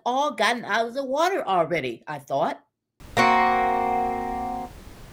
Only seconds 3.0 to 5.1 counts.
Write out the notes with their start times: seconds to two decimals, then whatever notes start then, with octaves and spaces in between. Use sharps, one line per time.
3.17 A#3 C4 F#4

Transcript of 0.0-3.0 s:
all gotten out of the water already, I thought.